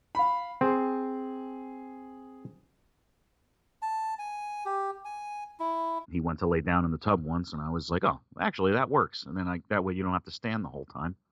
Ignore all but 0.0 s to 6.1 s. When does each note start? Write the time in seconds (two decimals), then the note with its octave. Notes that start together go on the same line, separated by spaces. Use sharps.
0.15 F5 B5
0.61 C4 G#4
3.82 A5
4.19 G#5
4.65 G4
5.05 G#5
5.59 E4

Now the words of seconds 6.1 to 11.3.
He went to lay down in the tub once, and I was like, "Oh, actually, that works." And then like that way, you don't have to stand the whole time.